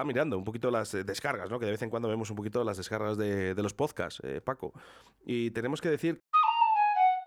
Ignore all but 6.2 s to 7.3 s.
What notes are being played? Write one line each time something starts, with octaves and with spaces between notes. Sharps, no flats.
D#6
A5
A#5
A5
G#5
F#5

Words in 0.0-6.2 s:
mirando un poquito las eh, descargas, ¿no? Que de vez en cuando vemos un poquito las descargas de, de los podcasts, eh, Paco. Y tenemos que decir